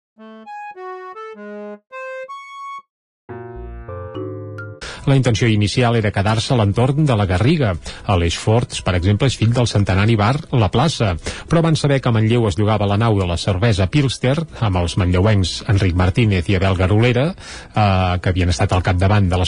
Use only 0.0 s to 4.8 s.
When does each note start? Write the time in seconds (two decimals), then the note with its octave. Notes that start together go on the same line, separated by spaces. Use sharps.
0.19 A3
0.46 G#5
0.76 F#4
1.15 A4
1.35 G#3
1.92 C5
2.29 C#6
3.29 A#2 F#4
3.56 A#1
3.88 F#2 A4 C5 D6
4.15 G#2 D3 D#4 F#4
4.58 F6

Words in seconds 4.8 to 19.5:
La intenció inicial era quedar-se a l'entorn de la Garriga. Aleix Forts, per exemple, és fill del centenari bar La Plaça, però van saber que a Manlleu es llogava la nau de la cervesa Pilster amb els manlleuencs Enric Martínez i Abel Garolera, eh, que havien estat al capdavant de la